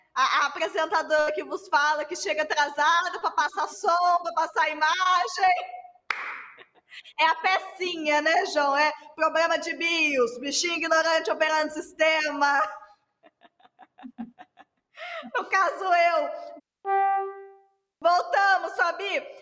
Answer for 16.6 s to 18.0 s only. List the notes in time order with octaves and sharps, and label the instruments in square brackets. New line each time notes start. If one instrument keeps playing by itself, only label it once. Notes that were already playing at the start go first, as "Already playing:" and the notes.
[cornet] G4